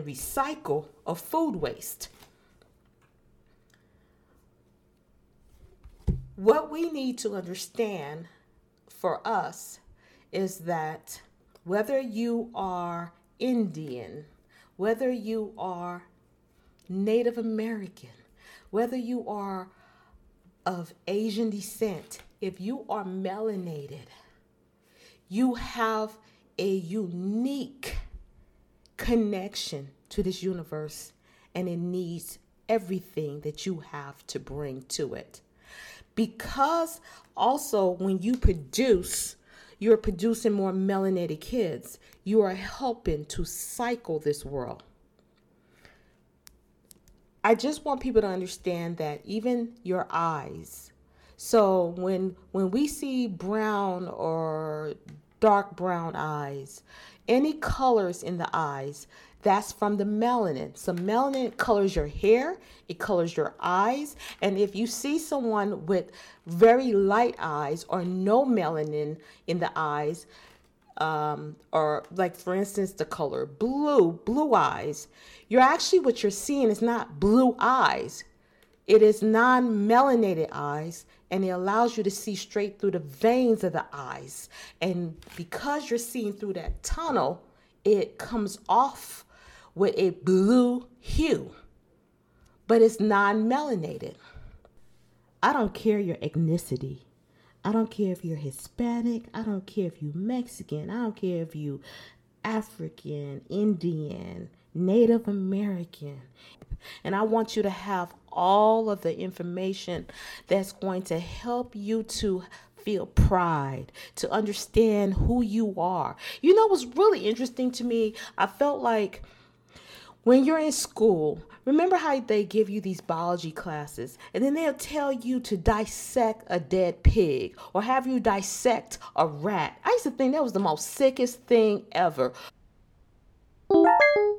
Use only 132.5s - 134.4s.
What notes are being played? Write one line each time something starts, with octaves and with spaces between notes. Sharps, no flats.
E4 G4
F5 A5 A#5
D5 G#6 C7
G#4